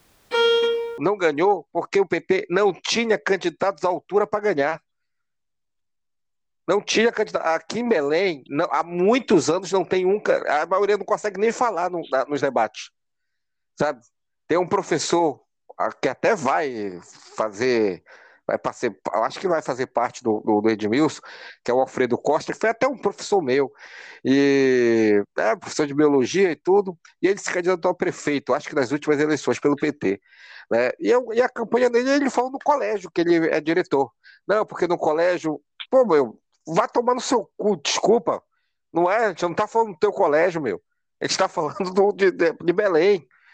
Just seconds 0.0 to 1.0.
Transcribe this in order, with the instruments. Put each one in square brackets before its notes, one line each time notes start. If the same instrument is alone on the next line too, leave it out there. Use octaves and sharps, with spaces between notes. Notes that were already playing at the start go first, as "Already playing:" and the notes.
[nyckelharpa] A#4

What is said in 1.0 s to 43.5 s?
Não ganhou porque o PT não tinha candidatos à altura para ganhar. Não tinha candidato. Aqui em Belém, não, há muitos anos não tem um. A maioria não consegue nem falar no, nos debates. Sabe? Tem um professor que até vai fazer vai fazer, acho que vai fazer parte do, do, do, Edmilson, que é o Alfredo Costa, que foi até um professor meu, e é professor de biologia e tudo, e ele se candidatou a prefeito, acho que nas últimas eleições pelo PT. Né? E, eu, e a campanha dele, ele falou no colégio, que ele é diretor. Não, porque no colégio, pô, meu, vai tomar no seu cu, desculpa. Não é, a gente não tá falando do teu colégio, meu. A gente tá falando do, de, de Belém